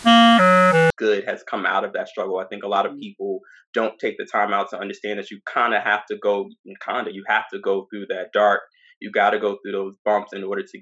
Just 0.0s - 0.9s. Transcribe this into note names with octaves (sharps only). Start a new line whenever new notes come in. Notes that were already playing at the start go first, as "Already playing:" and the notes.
A#3
F#3
E3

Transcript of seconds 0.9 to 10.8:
good has come out of that struggle. I think a lot of mm-hmm. people don't take the time out to understand that you kind of have to go, kind of, you have to go through that dark. You got to go through those bumps in order to